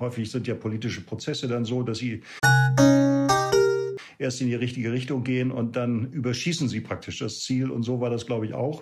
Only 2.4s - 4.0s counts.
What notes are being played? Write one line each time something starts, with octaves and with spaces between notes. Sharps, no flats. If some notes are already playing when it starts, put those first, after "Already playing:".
C3 F#5 G#5 A#5
C#4 D#4
D#4 G4
G4 A#4